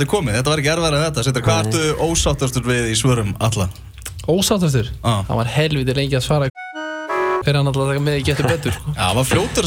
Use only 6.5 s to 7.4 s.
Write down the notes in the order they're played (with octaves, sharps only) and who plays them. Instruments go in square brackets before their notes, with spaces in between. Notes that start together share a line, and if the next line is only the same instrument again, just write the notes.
[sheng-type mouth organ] F#5
D#4 F#6
[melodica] E4 C#5 E5 [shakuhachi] F#4 [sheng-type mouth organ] G#4 D5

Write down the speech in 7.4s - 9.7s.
hverja hann alltaf taka með í getur betur sko. Já, það var fljótur